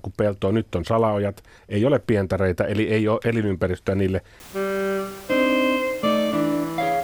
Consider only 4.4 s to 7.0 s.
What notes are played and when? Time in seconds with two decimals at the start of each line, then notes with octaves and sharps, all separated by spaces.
4.55 G3
5.30 C4 D4 D#4 C5
6.03 A3 D#4 D5
6.33 E3 D4
6.78 G#4 C#5 F5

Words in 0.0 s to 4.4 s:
kuin peltoa. Nyt on salaojat, ei ole pientareita, eli ei ole elinympäristöä niille